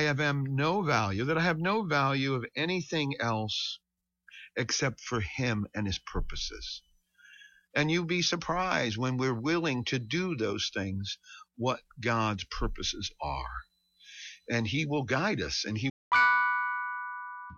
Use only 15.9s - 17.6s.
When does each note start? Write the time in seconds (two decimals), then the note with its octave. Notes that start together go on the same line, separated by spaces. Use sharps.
16.12 B5 D6 F#6 C#7